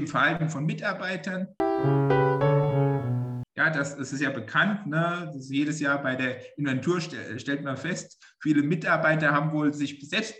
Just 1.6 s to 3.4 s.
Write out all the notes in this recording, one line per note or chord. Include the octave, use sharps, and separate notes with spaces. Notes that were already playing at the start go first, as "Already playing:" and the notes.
Already playing: E4 G4
C#3
G4 B4
D3 A4 C#5
C#3
B2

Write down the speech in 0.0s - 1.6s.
dem Verhalten von Mitarbeitern.